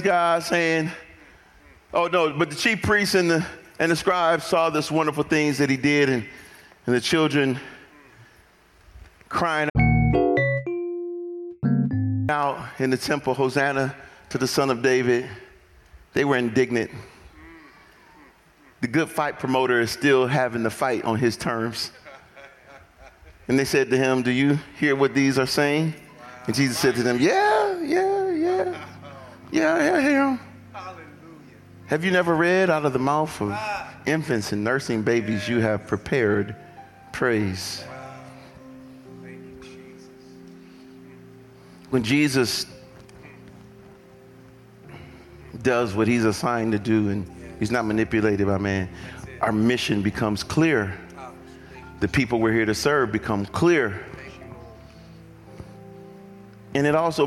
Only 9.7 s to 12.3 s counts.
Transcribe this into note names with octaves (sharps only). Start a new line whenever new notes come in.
B1 A#2 D#3 A#3 F#5 C#7
D4 F#4 G#4 B4 F5
C3 C#5 B6
F4
C#3 G3 A#3 B3
G#2 C4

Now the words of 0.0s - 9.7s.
God, saying, Oh no, but the chief priests and the and the scribes saw this wonderful things that he did, and, and the children crying